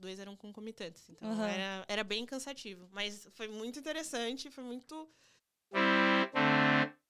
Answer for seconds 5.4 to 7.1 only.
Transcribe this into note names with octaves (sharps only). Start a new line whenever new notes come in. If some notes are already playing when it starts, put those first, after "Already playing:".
G3 C4 E4
D3 A3 C4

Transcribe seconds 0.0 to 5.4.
dois eram concomitantes. Então Aham. era, era bem cansativo. Mas foi muito interessante, foi muito